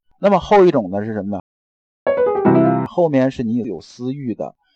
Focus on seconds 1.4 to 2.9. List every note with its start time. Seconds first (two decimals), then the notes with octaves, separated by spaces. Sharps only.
2.07 C#5
2.17 B4
2.26 G#4
2.35 G4
2.45 C3 E3 G3 F#4
2.55 E4
2.64 F4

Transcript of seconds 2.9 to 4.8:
后面是你有私欲的。